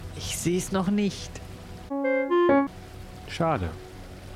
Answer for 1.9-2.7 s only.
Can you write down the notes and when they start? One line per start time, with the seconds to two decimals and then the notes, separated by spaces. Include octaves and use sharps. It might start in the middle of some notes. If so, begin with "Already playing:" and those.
Already playing: C#4
2.04 C5
2.30 F4
2.49 C#4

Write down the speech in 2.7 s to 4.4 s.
Schade.